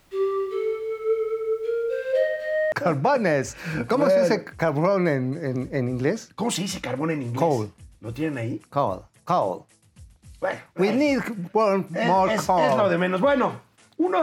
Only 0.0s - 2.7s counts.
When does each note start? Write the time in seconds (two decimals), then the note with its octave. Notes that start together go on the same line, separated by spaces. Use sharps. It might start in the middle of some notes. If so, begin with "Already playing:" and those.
0.12 G4
0.51 A4
1.64 A#4
1.89 C5
2.15 D#5
2.39 D#5